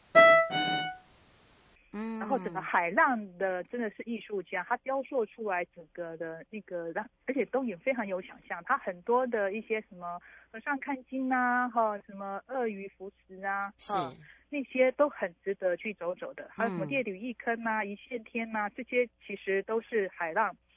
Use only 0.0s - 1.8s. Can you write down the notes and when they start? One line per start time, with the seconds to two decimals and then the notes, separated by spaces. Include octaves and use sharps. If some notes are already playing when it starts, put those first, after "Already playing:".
0.16 E5
0.52 F#5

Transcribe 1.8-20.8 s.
嗯，然后整个海浪的真的是艺术家，他雕塑出来整个的那个让，而且东引非常有想象，他很多的一些什么和尚看经啊，哈，什么鳄鱼浮石啊，是。那些都很值得去走走的，还有什么烈屿异坑啊、一线天呐、啊，这些其实都是海浪